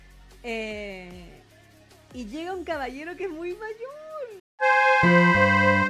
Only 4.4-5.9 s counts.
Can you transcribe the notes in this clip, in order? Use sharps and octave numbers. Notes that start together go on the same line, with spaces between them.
C5 G#5
F3 B5
G2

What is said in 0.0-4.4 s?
Eh, y llega un caballero que es muy mayor,